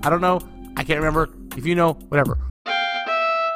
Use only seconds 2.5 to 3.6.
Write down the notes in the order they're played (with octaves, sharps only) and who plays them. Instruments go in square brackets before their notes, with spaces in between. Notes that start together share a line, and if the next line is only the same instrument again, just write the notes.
[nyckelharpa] F5 G5
E5